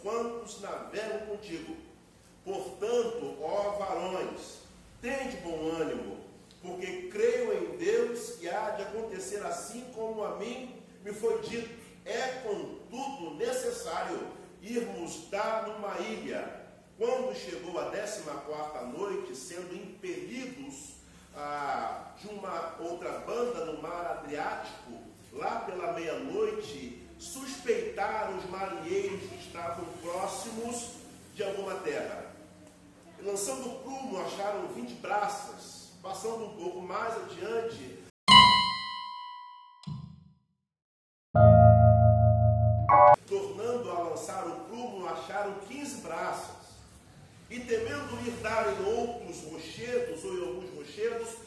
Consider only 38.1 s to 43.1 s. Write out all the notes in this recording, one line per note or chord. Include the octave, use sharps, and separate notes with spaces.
B5 C6
E2 A2 D#5 F5
D5 F#5 G#5 B5 C#6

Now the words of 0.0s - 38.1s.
quantos navegam contigo. Portanto, ó varões, Tende bom ânimo, porque creio em Deus que há de acontecer assim como a mim me foi dito. É, contudo, necessário irmos dar numa ilha. Quando chegou a décima quarta noite, sendo impelidos ah, de uma outra banda no mar Adriático, lá pela meia-noite, suspeitaram os marinheiros que estavam próximos de alguma terra lançando o prumo, acharam 20 braças. Passando um pouco mais adiante,